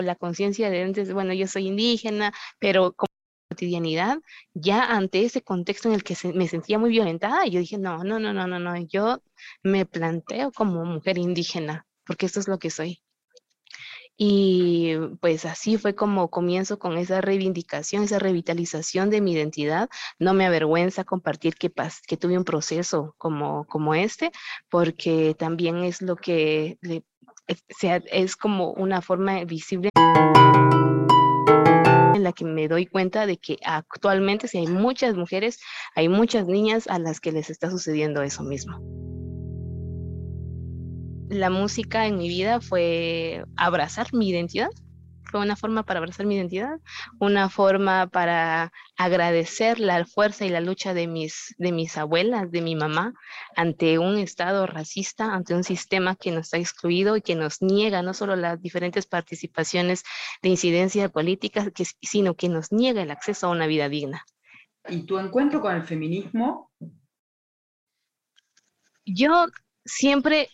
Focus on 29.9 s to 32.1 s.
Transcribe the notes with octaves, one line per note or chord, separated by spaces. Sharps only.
E3 B5
D#3
C3 B5
C3
E4
B5
D#3 A4
E3
C3 A5